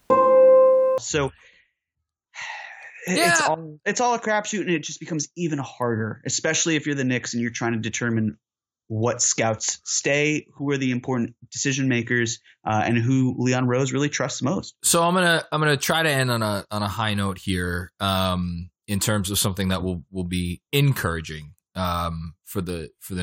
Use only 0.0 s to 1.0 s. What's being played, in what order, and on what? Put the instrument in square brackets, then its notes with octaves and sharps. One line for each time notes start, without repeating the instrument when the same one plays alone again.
[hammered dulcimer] C5